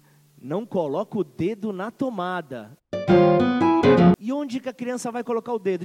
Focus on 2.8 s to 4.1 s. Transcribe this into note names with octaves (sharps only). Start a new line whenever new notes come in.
D5
D#3 G3 F4 C5 C#5
B3
E4 G#5
C#3 B3 C4 D4 G#4 B4
F#2 C#3 F3 A3 B3